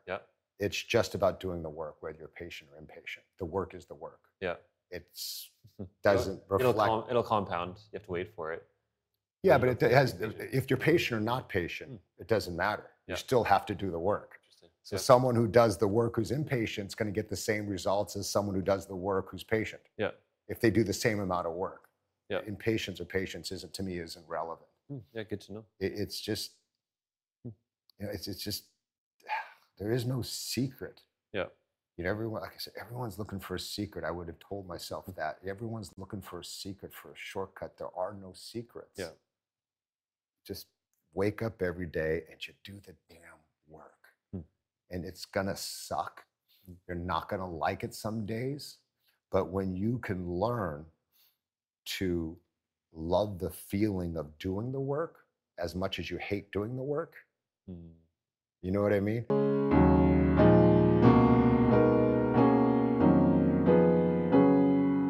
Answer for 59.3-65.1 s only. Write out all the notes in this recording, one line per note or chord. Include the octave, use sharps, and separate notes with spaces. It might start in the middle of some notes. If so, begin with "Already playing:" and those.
Already playing: C#3 G#3 C#4
D#2 C#3 F#3
A#2 F3 G#3 D#4
C#2 B2 A#3
B2 G#3 B3 D#4 A#4
B2 A#3 C#4 G#4
F2 D#3 F#3 A#3 C#4
F3 B3 D#4 G#4 B4
C#3 F#3 C#4 G#4 B4